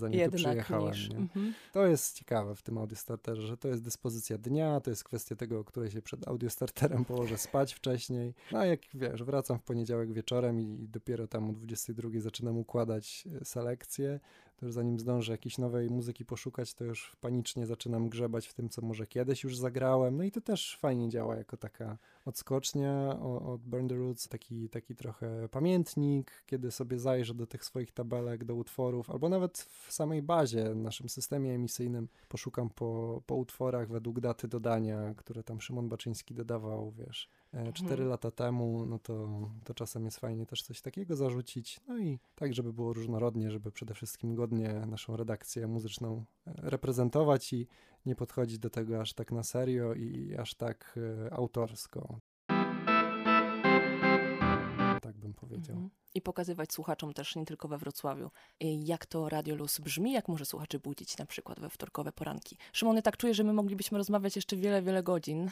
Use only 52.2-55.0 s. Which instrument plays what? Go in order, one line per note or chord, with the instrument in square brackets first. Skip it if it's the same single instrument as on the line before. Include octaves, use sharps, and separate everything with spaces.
[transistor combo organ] E3 G3 B3
A3 E4 B4 E5
A3 E4 B4 E5
E3 G3 C4 G4 C5
E3 G3 C4 G4 C5
E2 B2 G3 D4
B2 G3 D4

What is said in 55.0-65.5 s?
tak bym powiedział. Mhm i pokazywać słuchaczom też nie tylko we Wrocławiu, jak to Radio Luz brzmi, jak może słuchaczy budzić na przykład we wtorkowe poranki. Szymony, tak czuję, że my moglibyśmy rozmawiać jeszcze wiele, wiele godzin,